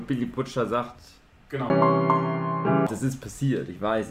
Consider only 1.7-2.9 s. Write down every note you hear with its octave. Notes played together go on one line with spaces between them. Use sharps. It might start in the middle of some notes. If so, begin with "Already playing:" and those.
Already playing: C3 E3 G3 C#4 C#6
C6
C6
C#3 E3 G3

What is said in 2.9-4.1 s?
das ist passiert, ich weiß